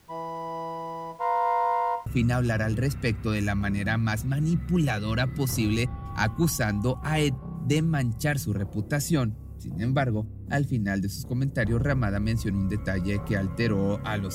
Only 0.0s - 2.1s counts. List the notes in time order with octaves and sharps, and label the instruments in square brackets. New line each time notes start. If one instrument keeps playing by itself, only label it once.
[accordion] E3 B5
B4 F5 A#5 C6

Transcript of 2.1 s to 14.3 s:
fin hablar al respecto de la manera más manipuladora posible, acusando a Ed de manchar su reputación. Sin embargo, al final de sus comentarios, Ramada mencionó un detalle que alteró a los